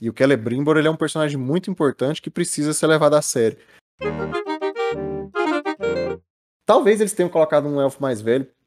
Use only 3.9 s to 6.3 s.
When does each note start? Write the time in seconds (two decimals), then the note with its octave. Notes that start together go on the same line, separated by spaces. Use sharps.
4.02 D#2 D#3 G3 G#4 C5
4.17 G4 A#4
4.32 F4 G#4
4.46 D#4 G4
4.61 D#4 G4
4.76 G4 A#4
4.91 D#2 D3 G3
5.36 F4 G#4
5.45 D#4
5.51 D4 F4
5.65 D#4 G4
5.80 F2 D3 G3 A#4
5.93 C5
6.06 G4 A#4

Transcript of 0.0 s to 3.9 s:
E o Celebrimbor ele é um personagem muito importante que precisa ser levado a sério.